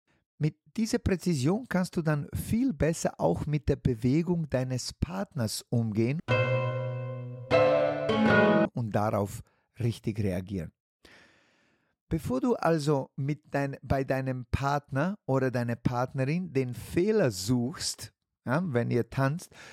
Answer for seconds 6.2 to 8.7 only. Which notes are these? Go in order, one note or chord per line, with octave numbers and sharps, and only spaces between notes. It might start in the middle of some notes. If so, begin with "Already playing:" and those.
B2 C5
D3 C5 E5
A3 C#4
E3 F#3 G#3